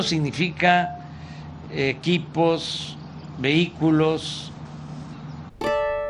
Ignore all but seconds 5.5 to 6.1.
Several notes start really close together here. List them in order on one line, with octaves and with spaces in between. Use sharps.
A4 D5 E5